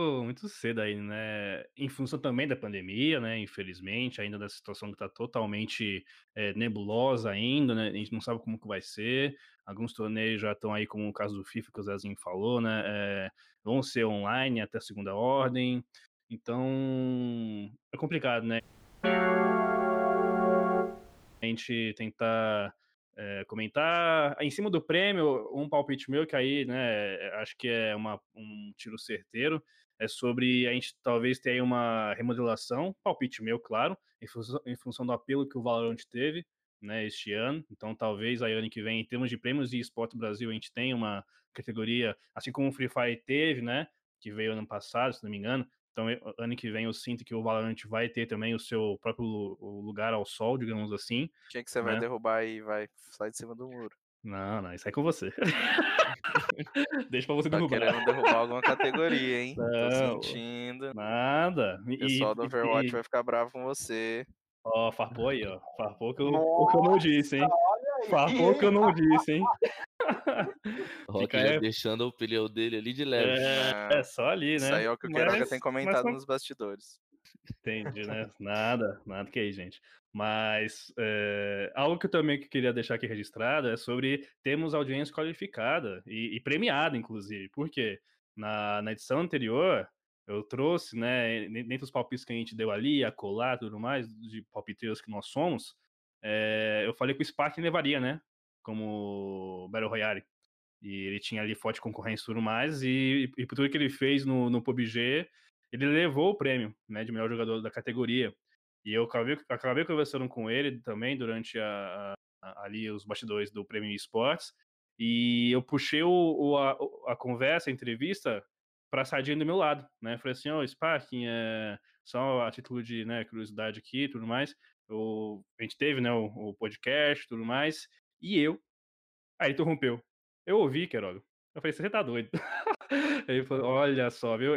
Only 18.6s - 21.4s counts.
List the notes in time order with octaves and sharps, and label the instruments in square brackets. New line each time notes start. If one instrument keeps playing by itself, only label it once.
[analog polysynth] F#3 A3 F#4 G4 C#5 F5